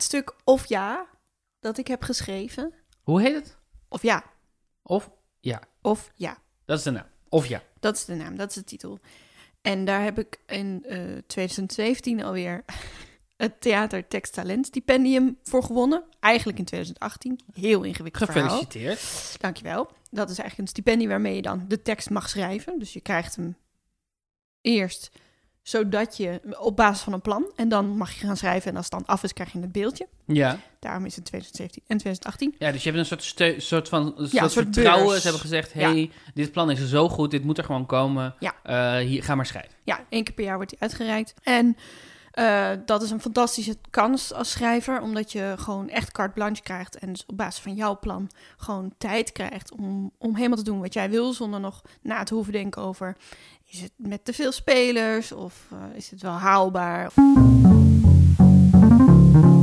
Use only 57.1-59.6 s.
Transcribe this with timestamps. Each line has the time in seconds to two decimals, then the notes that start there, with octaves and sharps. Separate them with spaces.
57.18 C#4
57.36 C2 A#2 C4
57.65 F#3
57.70 F2 C#3 A3
58.04 F2 C#3
58.39 F2 C#3 F#3
58.73 F2 C#3 F#3
58.82 A3
58.91 A#3
59.00 C4
59.08 C#2 C#3 F3
59.34 D#3
59.43 C#3 F3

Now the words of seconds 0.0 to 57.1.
stuk Of Ja, dat ik heb geschreven... Hoe heet het? Of Ja, Of ja, of Ja. dat is de naam. Of ja. Dat is de naam, dat is de titel. En daar heb ik in eh 2017 alweer het Theater Tekst Talent Stipendium voor gewonnen. Eigenlijk in 2018. Heel ingewikkeld verhaal. Gefeliciteerd. Dankjewel. Dat is eigenlijk een stipendium waarmee je dan de tekst mag schrijven. Dus je krijgt hem eerst zodat je op basis van een plan en dan mag je gaan schrijven en als het dan af is krijg je het beeldje. Ja. Daarom is het 2017 en 2018. ja, dus je hebt een soort, soort van Ja, soort vertrouwen. beurs. Ze hebben gezegd, hey, dit plan is zo goed, dit moet er gewoon komen. Ja. Eh, hier, ga maar schrijven. Ja, één keer per jaar wordt die uitgereikt. En eh, dat is een fantastische kans als schrijver, omdat je gewoon echt carte blanche krijgt. En dus op basis van jouw plan gewoon tijd krijgt om, om helemaal te doen wat jij wil, zonder nog na te hoeven denken over: is het met te veel spelers? Of eh, is het wel haalbaar?